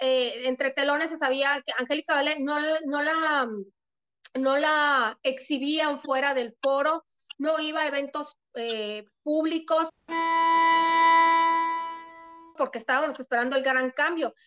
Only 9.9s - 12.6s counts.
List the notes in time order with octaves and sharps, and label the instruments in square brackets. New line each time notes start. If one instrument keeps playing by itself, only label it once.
[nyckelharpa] E4 B5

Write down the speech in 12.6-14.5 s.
porque estábamos esperando el gran cambio.